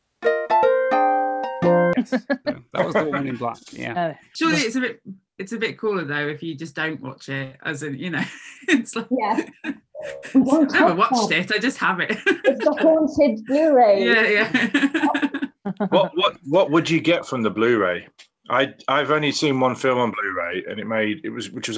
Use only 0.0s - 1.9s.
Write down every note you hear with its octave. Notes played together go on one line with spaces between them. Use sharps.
F4 A#4 D#5
F4 E5 A5
A#4 C5
D4 G#4 G5
A#5
F3 D4 F4 C5 A#5